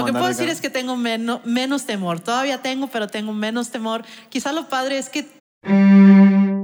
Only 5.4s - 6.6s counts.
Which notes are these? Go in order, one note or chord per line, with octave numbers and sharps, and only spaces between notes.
G3